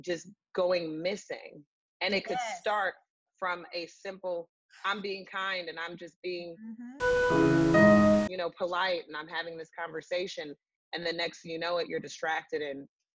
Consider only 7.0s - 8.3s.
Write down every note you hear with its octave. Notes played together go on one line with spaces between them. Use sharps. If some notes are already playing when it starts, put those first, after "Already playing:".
Already playing: B4
C#3 E3
G#2 D#5